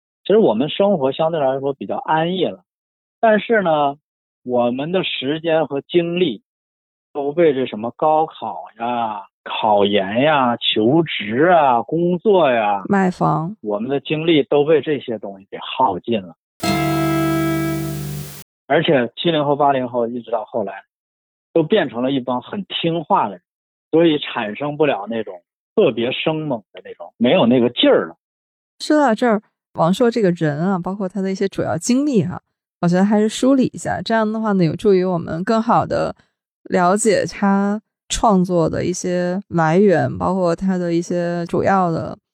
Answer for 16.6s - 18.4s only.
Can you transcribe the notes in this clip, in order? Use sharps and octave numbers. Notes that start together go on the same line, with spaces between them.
D2 G3 E4 F5